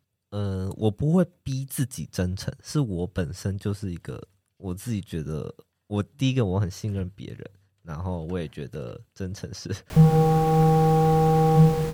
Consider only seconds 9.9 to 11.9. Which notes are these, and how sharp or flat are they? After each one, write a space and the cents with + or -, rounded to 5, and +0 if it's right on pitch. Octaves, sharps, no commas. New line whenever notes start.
D#3 +35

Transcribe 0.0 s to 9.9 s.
呃，我不会逼自己真诚，是我本身就是一个我自己觉得，我第一个我很信任别人，然后我也觉得真诚是